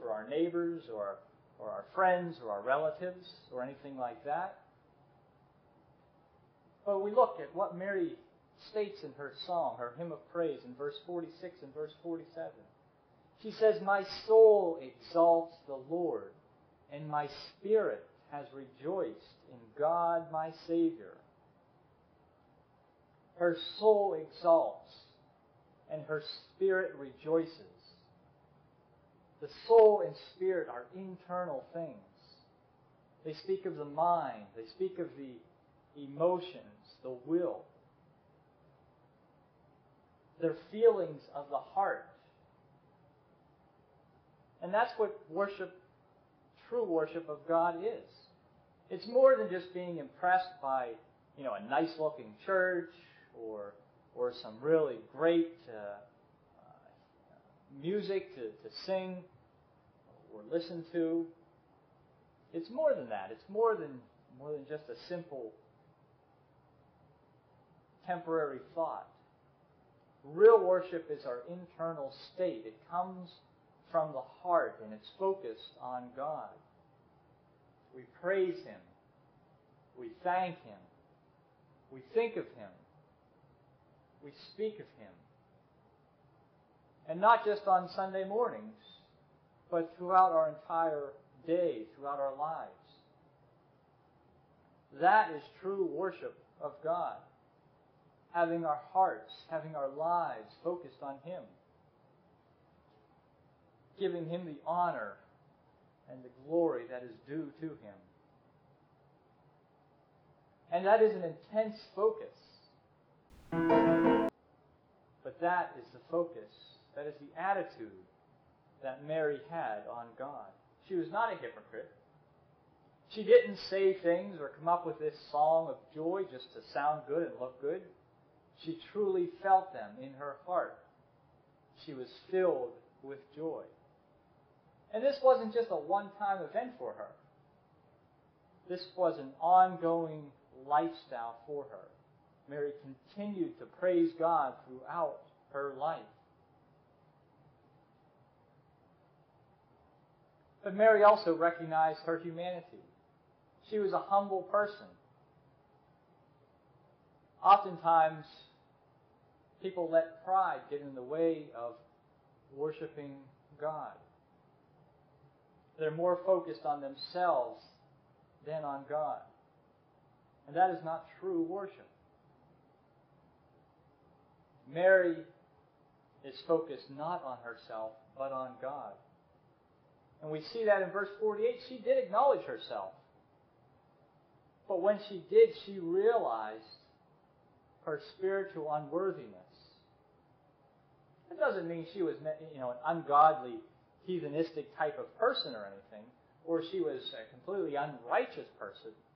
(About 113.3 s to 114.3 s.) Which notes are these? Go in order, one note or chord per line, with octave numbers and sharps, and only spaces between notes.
E3
A3 C4 E4 A#4
E3
A3 C4 E4 A#4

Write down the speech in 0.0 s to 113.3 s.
for our neighbors or, or our friends or our relatives or anything like that. But we look at what Mary states in her song, her hymn of praise, in verse 46 and verse 47. She says, My soul exalts the Lord, and my spirit has rejoiced in God my Savior her soul exalts and her spirit rejoices. The soul and spirit are internal things. They speak of the mind, they speak of the emotions, the will. They're feelings of the heart. And that's what worship, true worship of God is. It's more than just being impressed by, you know, a nice looking church or or some really great uh, uh, music to, to sing or listen to. It's more than that. It's more than more than just a simple temporary thought. Real worship is our internal state. It comes from the heart and it's focused on God. We praise Him. We thank Him. We think of Him we speak of Him. And not just on Sunday mornings, but throughout our entire day, throughout our lives. That is true worship of God. Having our hearts, having our lives focused on Him. Giving Him the honor and the glory that is due to Him. And that is an intense focus.